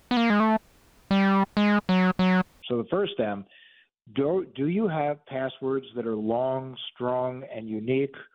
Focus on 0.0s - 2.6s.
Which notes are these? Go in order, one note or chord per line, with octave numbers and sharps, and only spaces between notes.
B3
A#3
G#3
A3
G3
G#3
F#3
F#3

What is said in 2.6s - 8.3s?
So the first M, do, do you have passwords that are long, strong, and unique,